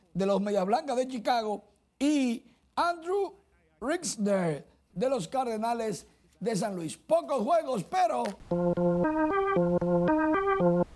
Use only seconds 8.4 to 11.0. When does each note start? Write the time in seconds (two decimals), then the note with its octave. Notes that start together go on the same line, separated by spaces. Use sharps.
8.51 F3
8.77 F3
9.04 D#4
9.30 G4
9.56 F3
9.81 F3
10.08 D#4
10.34 G4
10.60 F3